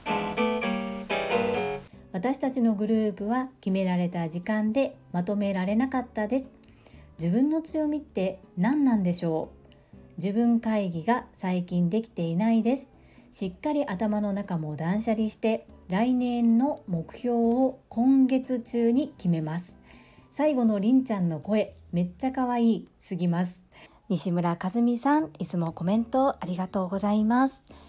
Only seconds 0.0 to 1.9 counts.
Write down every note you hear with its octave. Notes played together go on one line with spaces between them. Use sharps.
E2 G#2 F3 D4
A3 B3 D6
G3 A#3 C#5 D6
E3 G3 C#4 D#4 G#4 D5
A#1 G2 A#2 F4 B4 A#5
C#3 F#3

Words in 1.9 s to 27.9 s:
私たちのグループは決められた時間でまとめられなかったです。自分の強みって何なんでしょう自分会議が最近できていないです。しっかり頭の中も断捨離して来年の目標を今月中に決めます。最後のりんちゃんの声めっちゃ可愛いすぎます。西村和美さん、いつもコメントありがとうございます。